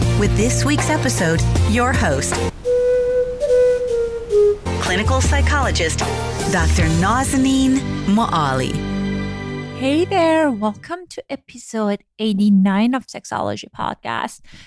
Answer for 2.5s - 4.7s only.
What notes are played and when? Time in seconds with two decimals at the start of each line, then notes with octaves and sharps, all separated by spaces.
2.65 B4
3.41 D5
3.48 B4
3.89 A#4
4.31 G#4